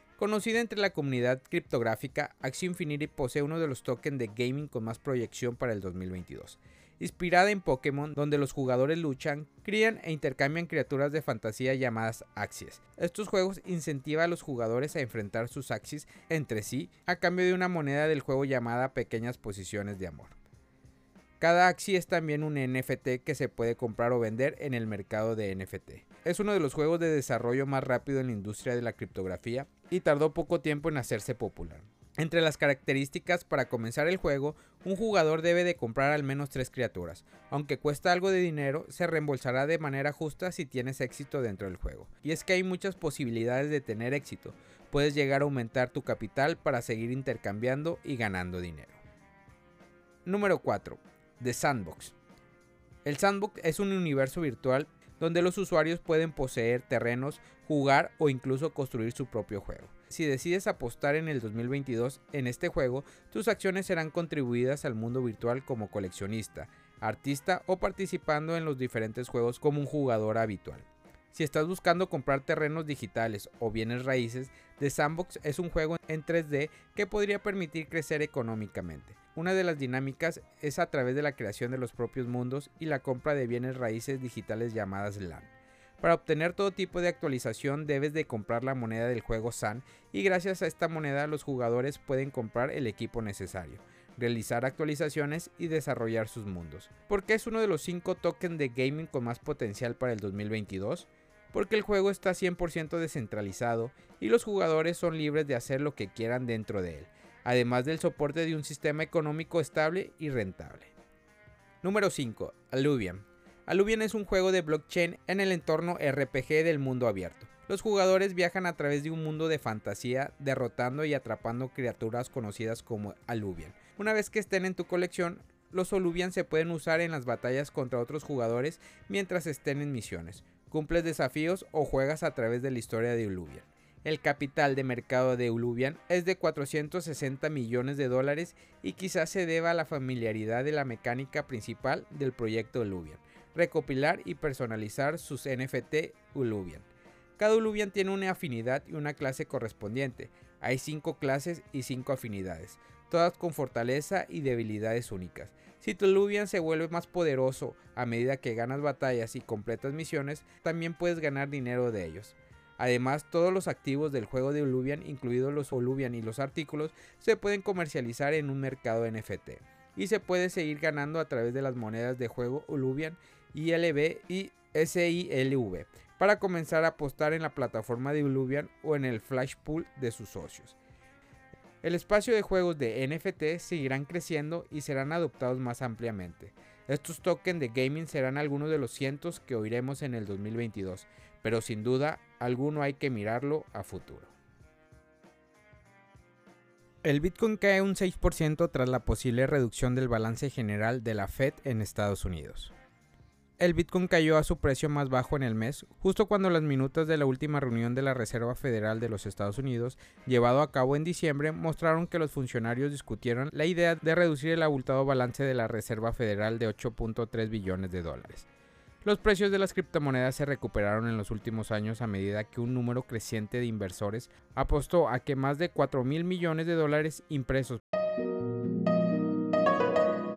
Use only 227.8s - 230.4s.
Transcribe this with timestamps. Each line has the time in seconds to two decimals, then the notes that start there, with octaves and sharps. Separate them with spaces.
227.93 F#3 D#5
228.17 B3 F#4 A#4
228.40 A#2
228.63 F3 G#3 B3
228.86 F3 D#5
229.10 B3 D#4 A#4
229.33 F#3
229.53 C#4 F4 A#4 D#5
229.66 C#5
229.80 B2 B4
229.96 D#5
230.03 G#3 C#4 F4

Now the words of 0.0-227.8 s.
Conocida entre la comunidad criptográfica, Axie Infinity posee uno de los tokens de gaming con más proyección para el 2022 inspirada en Pokémon, donde los jugadores luchan, crían e intercambian criaturas de fantasía llamadas Axies. Estos juegos incentivan a los jugadores a enfrentar sus Axies entre sí a cambio de una moneda del juego llamada Pequeñas Posiciones de Amor. Cada Axie es también un NFT que se puede comprar o vender en el mercado de NFT. Es uno de los juegos de desarrollo más rápido en la industria de la criptografía y tardó poco tiempo en hacerse popular. Entre las características para comenzar el juego, un jugador debe de comprar al menos tres criaturas. Aunque cuesta algo de dinero, se reembolsará de manera justa si tienes éxito dentro del juego. Y es que hay muchas posibilidades de tener éxito. Puedes llegar a aumentar tu capital para seguir intercambiando y ganando dinero. Número 4. The Sandbox. El Sandbox es un universo virtual donde los usuarios pueden poseer terrenos, jugar o incluso construir su propio juego. Si decides apostar en el 2022 en este juego, tus acciones serán contribuidas al mundo virtual como coleccionista, artista o participando en los diferentes juegos como un jugador habitual. Si estás buscando comprar terrenos digitales o bienes raíces, The Sandbox es un juego en 3D que podría permitir crecer económicamente. Una de las dinámicas es a través de la creación de los propios mundos y la compra de bienes raíces digitales llamadas LAN. Para obtener todo tipo de actualización debes de comprar la moneda del juego SAN y gracias a esta moneda los jugadores pueden comprar el equipo necesario, realizar actualizaciones y desarrollar sus mundos. ¿Por qué es uno de los 5 tokens de gaming con más potencial para el 2022? Porque el juego está 100% descentralizado y los jugadores son libres de hacer lo que quieran dentro de él además del soporte de un sistema económico estable y rentable. Número 5. Alluvian. Alluvian es un juego de blockchain en el entorno RPG del mundo abierto. Los jugadores viajan a través de un mundo de fantasía derrotando y atrapando criaturas conocidas como Alluvian. Una vez que estén en tu colección, los Olubian se pueden usar en las batallas contra otros jugadores mientras estén en misiones, cumples desafíos o juegas a través de la historia de Ulubian. El capital de mercado de Ulubian es de 460 millones de dólares y quizás se deba a la familiaridad de la mecánica principal del proyecto Ulubian, recopilar y personalizar sus NFT Ulubian. Cada Ulubian tiene una afinidad y una clase correspondiente. Hay 5 clases y 5 afinidades, todas con fortaleza y debilidades únicas. Si tu Ulubian se vuelve más poderoso a medida que ganas batallas y completas misiones, también puedes ganar dinero de ellos. Además, todos los activos del juego de Ulubian, incluidos los Ulubian y los artículos, se pueden comercializar en un mercado NFT. Y se puede seguir ganando a través de las monedas de juego Ulubian, ILB y SILV para comenzar a apostar en la plataforma de Ulubian o en el flash pool de sus socios. El espacio de juegos de NFT seguirán creciendo y serán adoptados más ampliamente. Estos tokens de gaming serán algunos de los cientos que oiremos en el 2022, pero sin duda alguno hay que mirarlo a futuro. El Bitcoin cae un 6% tras la posible reducción del balance general de la Fed en Estados Unidos. El Bitcoin cayó a su precio más bajo en el mes, justo cuando las minutas de la última reunión de la Reserva Federal de los Estados Unidos, llevado a cabo en diciembre, mostraron que los funcionarios discutieron la idea de reducir el abultado balance de la Reserva Federal de 8.3 billones de dólares. Los precios de las criptomonedas se recuperaron en los últimos años a medida que un número creciente de inversores apostó a que más de 4 mil millones de dólares impresos